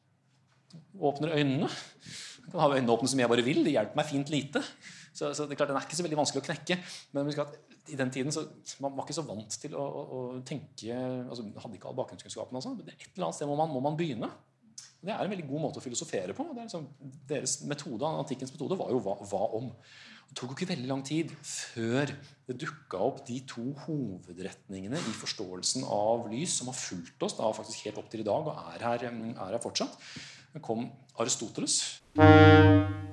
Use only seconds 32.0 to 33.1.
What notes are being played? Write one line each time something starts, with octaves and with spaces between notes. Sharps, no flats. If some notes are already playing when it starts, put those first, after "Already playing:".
G2 D#3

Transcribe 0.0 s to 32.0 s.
Åpner øynene. Jeg kan ha øynene åpne som jeg bare vil. Det hjelper meg fint lite. Så, så det er klart, Den er ikke så veldig vanskelig å knekke. Men i den tiden så, man var ikke så vant til å, å, å tenke altså, Hadde ikke all bakgrunnskunnskapen. Altså. Et eller annet sted må man, må man begynne. Det er en veldig god måte å filosofere på. Liksom, deres metode, Antikkens metode var jo hva, hva, om. Det tok jo ikke veldig lang tid før det dukka opp de to hovedretningene i forståelsen av lys som har fulgt oss da faktisk helt opp til i dag og er her, er her fortsatt. Det kom Aristoteles,